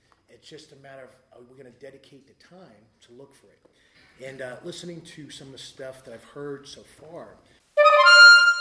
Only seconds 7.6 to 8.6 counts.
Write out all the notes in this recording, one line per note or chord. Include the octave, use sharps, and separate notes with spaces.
D5
D#6
D5
C6
F6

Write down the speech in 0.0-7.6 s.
It's just a matter of are we going to dedicate the time to look for it? And uh, listening to some of the stuff that I've heard so far,